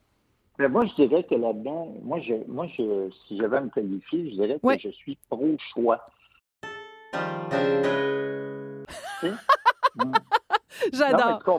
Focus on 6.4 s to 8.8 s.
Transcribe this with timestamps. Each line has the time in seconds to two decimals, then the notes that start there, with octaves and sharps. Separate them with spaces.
6.63 A4
7.13 D#3 F3 G3 F4
7.51 C#3 F3 C4 D4 E5
7.83 G#3 E4 B4 C#5 D#5 G5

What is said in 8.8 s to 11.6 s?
Tu sais? Mm. J'adore.